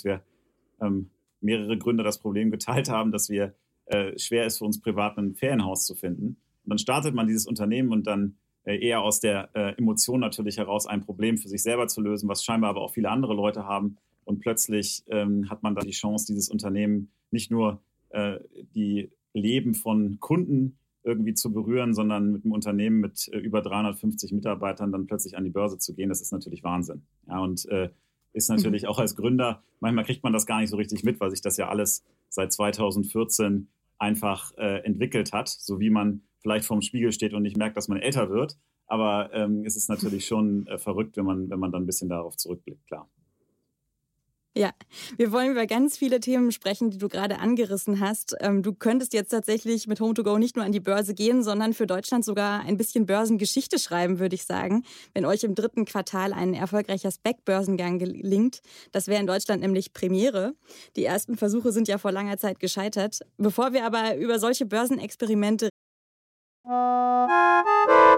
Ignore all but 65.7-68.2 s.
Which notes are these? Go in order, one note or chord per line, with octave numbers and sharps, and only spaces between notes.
B3
F4 G#5
G#4 A5
E4 A4 B4 C5 D5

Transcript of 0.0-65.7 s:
wir ähm, mehrere Gründer das Problem geteilt haben, dass wir äh, schwer ist für uns privat ein Ferienhaus zu finden. Und dann startet man dieses Unternehmen und dann äh, eher aus der äh, Emotion natürlich heraus ein Problem für sich selber zu lösen, was scheinbar aber auch viele andere Leute haben. Und plötzlich ähm, hat man dann die Chance, dieses Unternehmen nicht nur äh, die Leben von Kunden irgendwie zu berühren, sondern mit einem Unternehmen mit äh, über 350 Mitarbeitern dann plötzlich an die Börse zu gehen, das ist natürlich Wahnsinn. Ja, und äh, ist natürlich auch als Gründer, manchmal kriegt man das gar nicht so richtig mit, weil sich das ja alles seit 2014 einfach äh, entwickelt hat, so wie man vielleicht vorm Spiegel steht und nicht merkt, dass man älter wird. Aber ähm, es ist natürlich schon äh, verrückt, wenn man, wenn man dann ein bisschen darauf zurückblickt, klar. Ja, wir wollen über ganz viele Themen sprechen, die du gerade angerissen hast. Ähm, du könntest jetzt tatsächlich mit Home2Go nicht nur an die Börse gehen, sondern für Deutschland sogar ein bisschen Börsengeschichte schreiben, würde ich sagen, wenn euch im dritten Quartal ein erfolgreicher Spec-Börsengang gelingt. Das wäre in Deutschland nämlich Premiere. Die ersten Versuche sind ja vor langer Zeit gescheitert. Bevor wir aber über solche Börsenexperimente